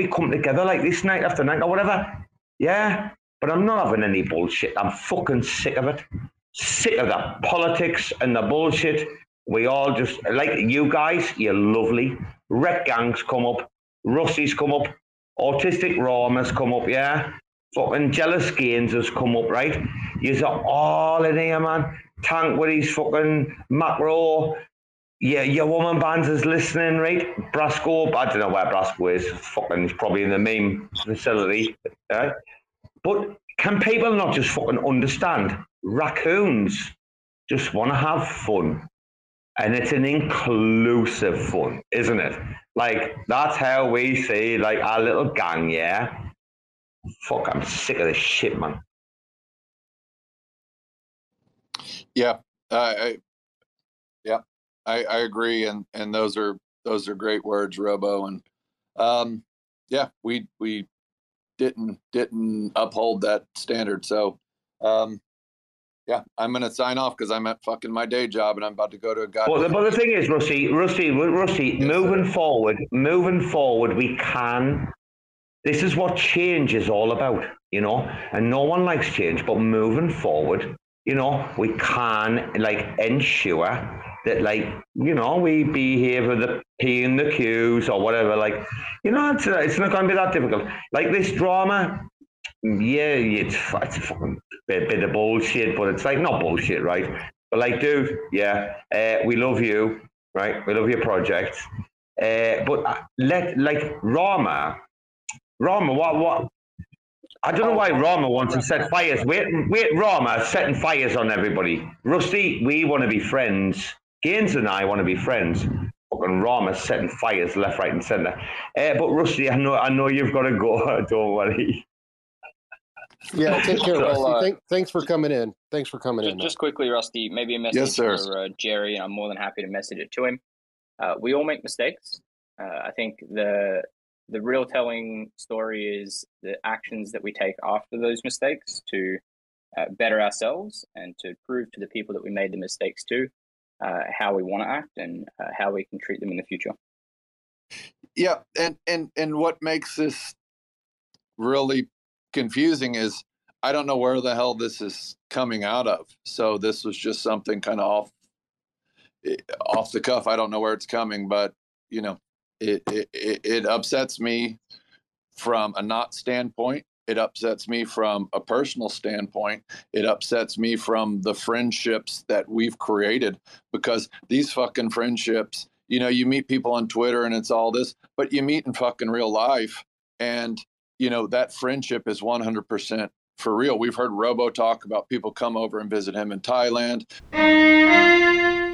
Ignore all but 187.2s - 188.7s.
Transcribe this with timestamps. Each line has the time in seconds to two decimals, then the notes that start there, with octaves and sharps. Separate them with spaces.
187.34 D#4
187.89 F4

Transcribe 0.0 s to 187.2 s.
We come together like this night after night or whatever. Yeah, but I'm not having any bullshit. I'm fucking sick of it. Sick of the politics and the bullshit. We all just like you guys. You're lovely. Rekt Gang's come up. Russies come up. Autistic Ramas come up. Yeah fucking jealous Gainzz has come up, right? You're all oh, in here, man. Tank with his fucking macro. Yeah, your woman Bbandz is listening, right? Brasco, I don't know where Brasco is. Fucking, he's probably in the meme facility, right? But can people not just fucking understand? Raccoons just want to have fun. And it's an inclusive fun, isn't it? Like, that's how we see, like, our little gang, yeah? Fuck, I'm sick of this shit, man. Yeah, uh, I, yeah, I, I agree, and and those are those are great words, Robo, and um, yeah, we we didn't didn't uphold that standard, so um, yeah, I'm gonna sign off because I'm at fucking my day job and I'm about to go to a guy. The, but the thing is, Rusty, Rusty, Rusty, moving forward, moving forward, we can. This is what change is all about, you know. And no one likes change, but moving forward, you know, we can like ensure that, like, you know, we behave with the P in the Qs or whatever. Like, you know, it's it's not going to be that difficult. Like this drama, yeah, it's it's a bit, bit of bullshit, but it's like not bullshit, right? But like, dude, yeah, uh, we love you, right? We love your project. Uh, but uh, let like Rama, Rama, what what? I don't know why Rama wants to set fires. Wait, wait, Rama setting fires on everybody. Rusty, we want to be friends. Gainzz and I want to be friends. Fucking Rama setting fires left, right, and centre. Uh, but Rusty, I know, I know you've got to go. don't worry. Yeah, take care, So, Rusty. uh, Thank, thanks for coming in. Thanks for coming Just, in. just quickly, Rusty, maybe a message Yes, sir. for uh, Jerry, and I'm more than happy to message it to him. Uh, we all make mistakes. Uh, I think the the real telling story is the actions that we take after those mistakes to uh, better ourselves and to prove to the people that we made the mistakes to uh, how we want to act and uh, how we can treat them in the future. Yeah, and and and what makes this really confusing is I don't know where the hell this is coming out of. So this was just something kind of off eh, off the cuff. I don't know where it's coming, but you know, it it, it upsets me from a not standpoint. It upsets me from a personal standpoint. It upsets me from the friendships that we've created because these fucking friendships, you know, you meet people on Twitter and it's all this, but you meet in fucking real life and you know that friendship is 100% for real. We've heard Robo talk about people come over and visit him in Thailand.